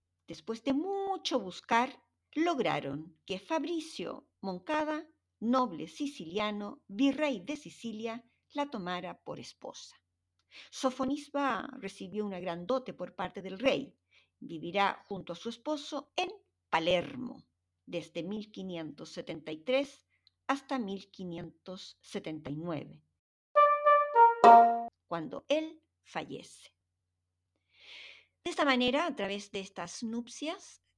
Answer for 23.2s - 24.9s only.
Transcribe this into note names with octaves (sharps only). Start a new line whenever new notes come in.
D5
D5
A#4
A#3 A#4